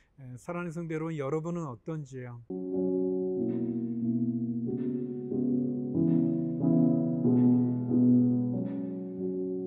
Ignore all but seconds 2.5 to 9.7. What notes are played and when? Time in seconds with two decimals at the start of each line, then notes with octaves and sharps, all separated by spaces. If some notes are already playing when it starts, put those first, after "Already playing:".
Already playing: F#3 C#4 F#4
2.71 F#3 C#4 F#4
3.36 B2 A#3 E4
4.01 B2 A#3 E4
4.65 C#3 G#3 B3 F#4
5.31 C#3 G#3 B3 F#4
5.94 C#3 E3 B3 E4
6.60 C#3 E3 B3 E4
7.24 B2 G#3 B3
7.89 B2 G#3 B3
8.53 F#3 C#4 F#4
9.17 F#3 C#4 F#4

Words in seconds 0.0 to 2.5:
사랑하는 성대로 여러분은 어떤지요?